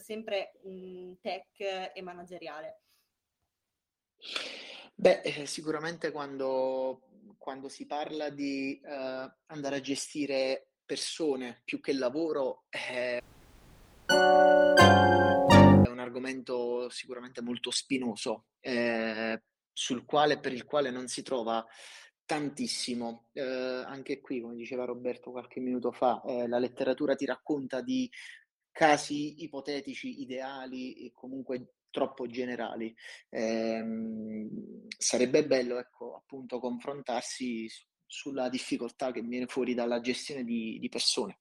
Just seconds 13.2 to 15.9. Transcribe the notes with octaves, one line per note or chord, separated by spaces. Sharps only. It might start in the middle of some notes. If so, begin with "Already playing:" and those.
F#3 D4 F#4 F#6
G2 C#3 F3 F#3 F4 G6
G1 C#4 D5 A#5